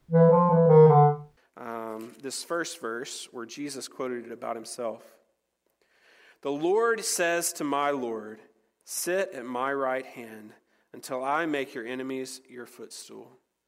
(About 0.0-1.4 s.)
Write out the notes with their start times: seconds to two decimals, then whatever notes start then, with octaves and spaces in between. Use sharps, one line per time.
0.11 E3
0.30 F3
0.50 E3
0.68 D#3
0.88 D3